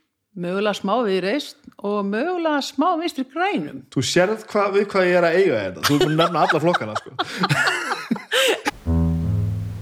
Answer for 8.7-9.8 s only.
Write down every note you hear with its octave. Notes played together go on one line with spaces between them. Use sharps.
E2
G#2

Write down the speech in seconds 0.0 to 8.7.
mögulega smá viðreist og mögulega smá vinstri grænum. þú sérð hvað, við hvað ég er að eiga þetta þú er búin að nefna alla flokkana sko.